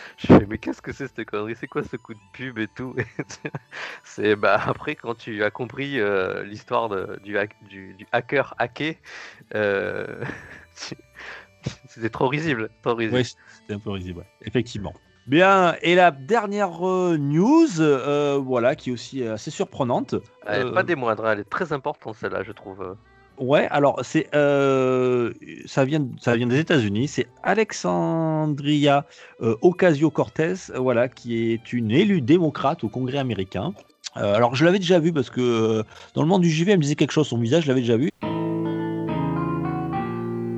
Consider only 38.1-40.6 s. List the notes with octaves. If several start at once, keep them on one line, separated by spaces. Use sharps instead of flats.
A2 E3 D#4
D4
E2 C#3 E3 D#4
F4
F#4
A#2 F3 G4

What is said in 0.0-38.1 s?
Je fais mais qu'est-ce que c'est cette connerie? C'est quoi ce coup de pub et tout? C'est bah après quand tu as compris euh, l'histoire du, du hacker hacké, euh, c'était trop risible, trop risible. Oui, c'était un peu risible, ouais. effectivement. Bien, et la dernière euh, news, euh, voilà, qui est aussi assez surprenante. Elle est Euh, pas des moindres, hein, elle est très importante celle-là, je trouve. Ouais, alors c'est euh, ça vient ça vient des États-Unis. C'est Alexandria euh, Ocasio-Cortez, euh, voilà, qui est une élue démocrate au Congrès américain. Euh, alors je l'avais déjà vu parce que euh, dans le monde du JV, elle me disait quelque chose. Son visage, je l'avais déjà vu.